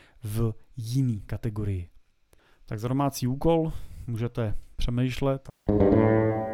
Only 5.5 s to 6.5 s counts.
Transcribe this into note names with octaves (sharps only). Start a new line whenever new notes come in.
G#2
G2
A2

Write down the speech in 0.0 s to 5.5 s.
v jiný kategorii. Tak za domácí úkol můžete přemýšlet